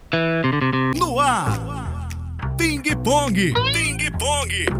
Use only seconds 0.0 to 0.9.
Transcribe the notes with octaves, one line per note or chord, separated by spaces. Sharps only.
E3
C3
D3
C3
C3